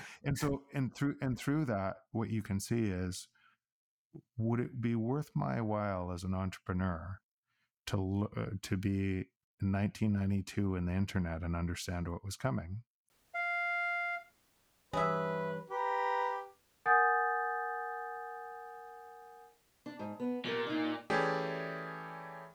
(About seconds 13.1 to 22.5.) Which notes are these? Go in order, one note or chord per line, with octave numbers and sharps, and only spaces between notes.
F5
G2 E3 D4 G#4 B4 C#5 E5
G4 B4 A#5
A#4 F#5 G#5 D#6 G6 A6
D4
G#2
B3
A#2 F4 G4 A#4
D4 D#4
E3 A3 C#4 G4 G#4 D5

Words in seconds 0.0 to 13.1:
and so and through and through that what you can see is would it be worth my while as an entrepreneur to uh, to be in 1992 in the internet and understand what was coming